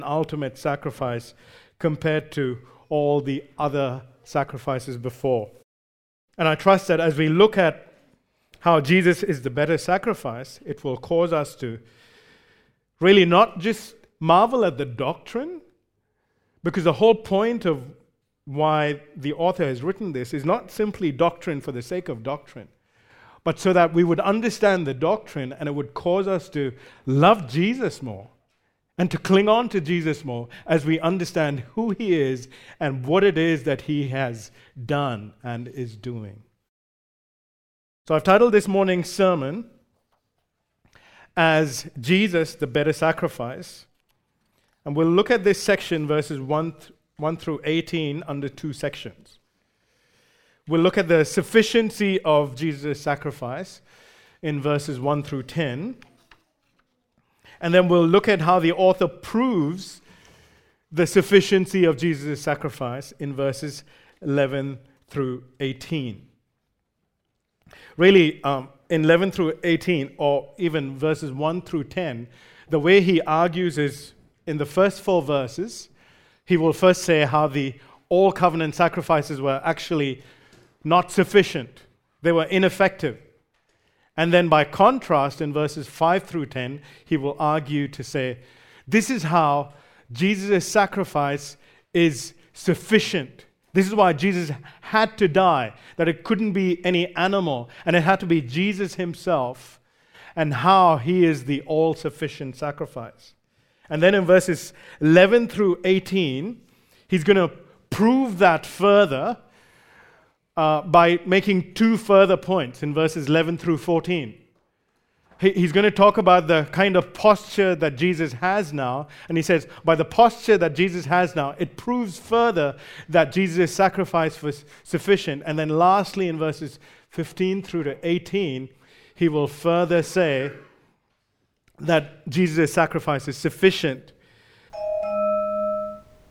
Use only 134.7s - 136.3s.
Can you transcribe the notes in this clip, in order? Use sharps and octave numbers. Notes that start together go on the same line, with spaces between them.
D#5 E5 G#5
G#3 D#5 E6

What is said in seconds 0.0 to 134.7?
ultimate sacrifice compared to all the other sacrifices before. And I trust that as we look at how Jesus is the better sacrifice, it will cause us to really not just marvel at the doctrine, because the whole point of why the author has written this is not simply doctrine for the sake of doctrine, but so that we would understand the doctrine and it would cause us to love Jesus more and to cling on to Jesus more as we understand who he is and what it is that he has done and is doing. So I've titled this morning's sermon as Jesus, the better sacrifice. And we'll look at this section, verses 1, th- 1 through 18, under two sections. We'll look at the sufficiency of Jesus' sacrifice in verses 1 through 10. And then we'll look at how the author proves the sufficiency of Jesus' sacrifice in verses 11 through 18. Really, um, in 11 through 18, or even verses 1 through 10, the way he argues is in the first four verses, he will first say how the old covenant sacrifices were actually not sufficient, they were ineffective. And then, by contrast, in verses 5 through 10, he will argue to say, This is how Jesus' sacrifice is sufficient. This is why Jesus had to die, that it couldn't be any animal, and it had to be Jesus himself, and how he is the all sufficient sacrifice. And then in verses 11 through 18, he's going to prove that further uh, by making two further points in verses 11 through 14. He, he's going to talk about the kind of posture that Jesus has now. And he says, by the posture that Jesus has now, it proves further that Jesus' sacrifice was sufficient. And then lastly, in verses 15 through to 18, he will further say that Jesus' sacrifice is sufficient